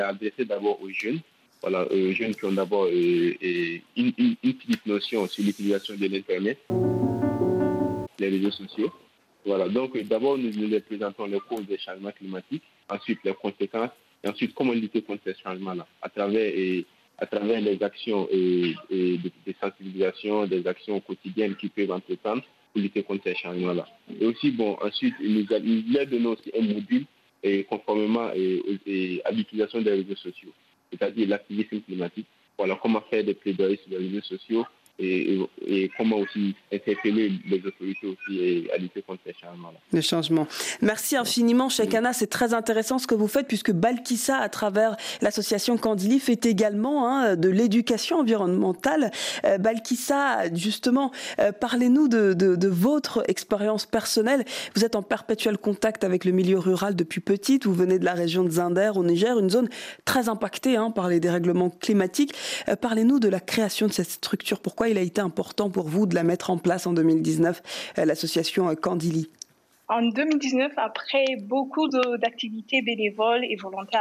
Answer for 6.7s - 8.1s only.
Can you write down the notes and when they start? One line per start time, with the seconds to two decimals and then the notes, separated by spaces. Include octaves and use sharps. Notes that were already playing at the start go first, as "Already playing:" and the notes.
Already playing: A#2 F#3
6.83 D4
7.02 A#3
7.22 D4
7.41 F#3
7.60 D4
7.79 D4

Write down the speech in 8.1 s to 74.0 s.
les réseaux sociaux Voilà, donc d'abord, nous, nous présentons les causes des changements climatiques, ensuite les conséquences, et ensuite comment lutter contre ces changements-là à travers, et, à travers les actions et, et des sensibilisations, des actions quotidiennes qui peuvent entreprendre pour lutter contre ces changements-là. Et aussi, bon, ensuite, il nous a, il aussi un module et conformément et, à l'utilisation des réseaux sociaux, c'est-à-dire l'activisme climatique. Voilà comment faire des plaidoyers sur les réseaux sociaux et, comment aussi interpeller les autorités aussi à lutter contre ces changements-là. Les changements. Merci infiniment, Chekana. C'est très intéressant ce que vous faites puisque Balkissa, à travers l'association Candili, fait également hein, de l'éducation environnementale. Euh, Balkissa, justement, euh, parlez-nous de, de, votre expérience personnelle. Vous êtes en perpétuel contact avec le milieu rural depuis petite. Vous venez de la région de Zinder au Niger, une zone très impactée hein, par les dérèglements climatiques. Euh, parlez-nous de la création de cette structure. Pourquoi il a été important pour vous de la mettre en place en 2019, euh, l'association euh, Candili? En 2019, après beaucoup d'activités bénévoles et volontaires